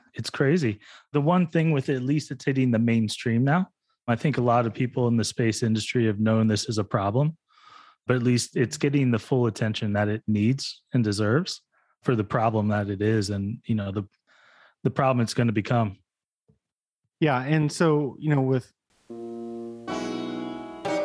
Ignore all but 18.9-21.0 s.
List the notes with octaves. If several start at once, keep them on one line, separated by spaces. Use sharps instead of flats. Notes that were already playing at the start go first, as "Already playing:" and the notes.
A#2
B1 G#3 E4 F#4
F#3 G3 D#4 G4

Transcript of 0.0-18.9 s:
it's crazy. The one thing with it, at least it's hitting the mainstream now. I think a lot of people in the space industry have known this is a problem, but at least it's getting the full attention that it needs and deserves for the problem that it is and you know the the problem it's going to become. Yeah, and so, you know, with